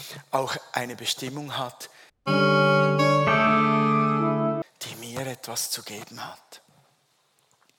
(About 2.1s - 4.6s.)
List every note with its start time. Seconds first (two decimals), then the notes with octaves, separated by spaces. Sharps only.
2.27 D3 G3 C#4
2.99 D4 C#5
3.27 A3 G#4 A4 D6 G6
3.47 D3
4.20 E4